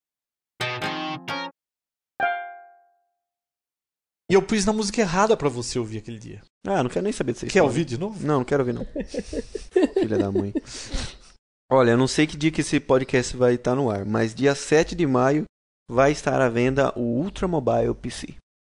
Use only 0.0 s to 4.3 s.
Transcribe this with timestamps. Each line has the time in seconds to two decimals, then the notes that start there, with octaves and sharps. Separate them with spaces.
0.61 B2 D#5 G5 A5
0.82 D#3 F3 C4 G#5
1.28 F3 C#4 A#4
2.20 F5 G5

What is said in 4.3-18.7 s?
E eu pus na música errada pra você ouvir aquele dia. Ah, não quero nem saber dessa Quer ouvir de novo? Não, não quero ouvir não. Filha da mãe. Olha, eu não sei que dia que esse podcast vai estar no ar, mas dia 7 de maio vai estar à venda o Ultra Mobile PC.